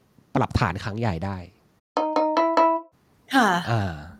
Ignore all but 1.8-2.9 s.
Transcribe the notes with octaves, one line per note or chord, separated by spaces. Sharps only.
D#4
D#4
E4
E4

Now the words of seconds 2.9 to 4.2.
ค่ะอ่า